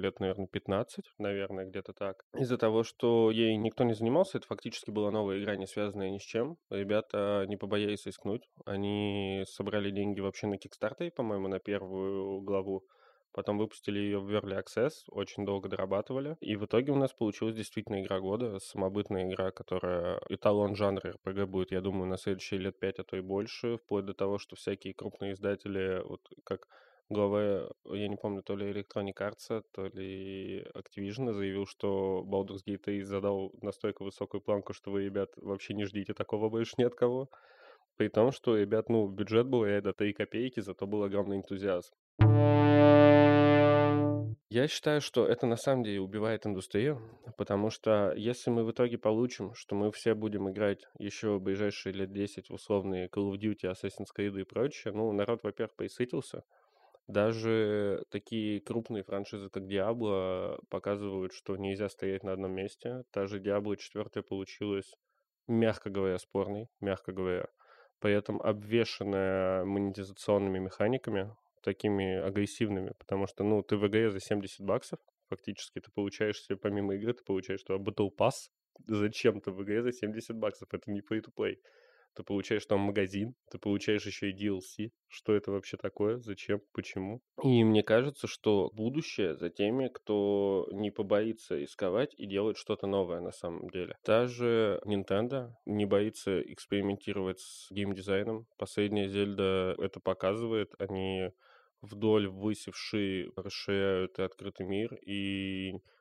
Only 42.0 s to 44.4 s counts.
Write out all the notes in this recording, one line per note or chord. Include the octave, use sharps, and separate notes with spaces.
A2 D3 D4